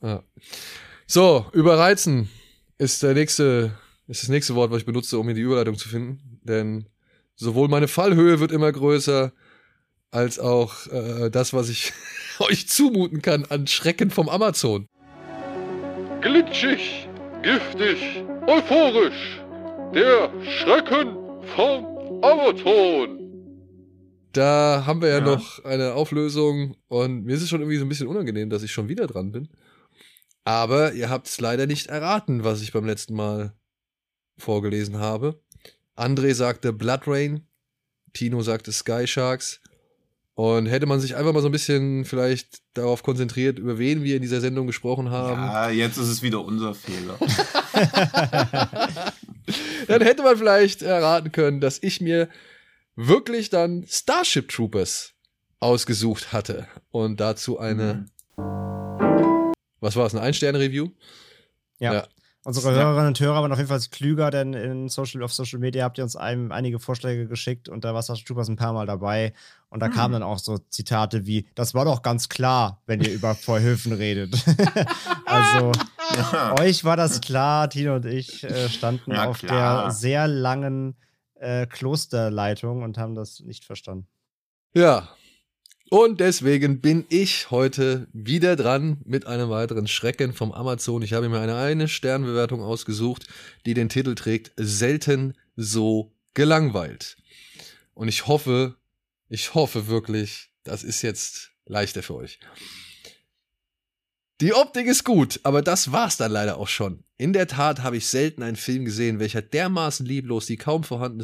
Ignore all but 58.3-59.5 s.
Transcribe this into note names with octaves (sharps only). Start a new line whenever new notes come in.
G1
D#3 E3 G3 A3 C4 G4
E4 B5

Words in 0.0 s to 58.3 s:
ja. So, überreizen ist der nächste, ist das nächste Wort, was ich benutze, um in die Überleitung zu finden. Denn sowohl meine Fallhöhe wird immer größer, als auch äh, das, was ich euch zumuten kann an Schrecken vom Amazon. Glitschig, giftig, euphorisch. Der Schrecken vom Amazon. Da haben wir ja, ja, noch eine Auflösung und mir ist es schon irgendwie so ein bisschen unangenehm, dass ich schon wieder dran bin. Aber ihr habt es leider nicht erraten, was ich beim letzten Mal vorgelesen habe. André sagte Blood Rain, Tino sagte Sky Sharks. Und hätte man sich einfach mal so ein bisschen vielleicht darauf konzentriert, über wen wir in dieser Sendung gesprochen haben. Ja, jetzt ist es wieder unser Fehler. dann hätte man vielleicht erraten können, dass ich mir wirklich dann Starship Troopers ausgesucht hatte. Und dazu eine, mhm.